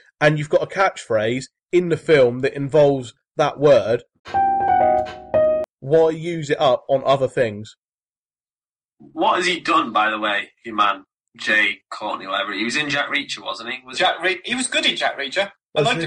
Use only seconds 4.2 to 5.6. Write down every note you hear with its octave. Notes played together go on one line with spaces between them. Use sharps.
G5
G5
F#5
D#5
D#5